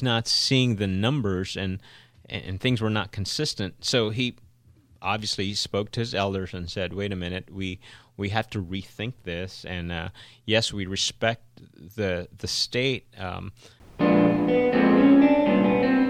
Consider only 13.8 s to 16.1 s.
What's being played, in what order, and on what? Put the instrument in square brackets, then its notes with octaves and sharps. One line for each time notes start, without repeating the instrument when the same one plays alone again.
[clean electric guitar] A#2 F3 G#3 B3 D4
B3
A#2 F3 G#3 B3 C4
C#4
D4
C2 A#2 G3 B3 C#4
B3
C4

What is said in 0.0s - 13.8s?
not seeing the numbers and and things were not consistent so he obviously he spoke to his elders and said wait a minute we we have to rethink this. And uh, yes we respect the the state um,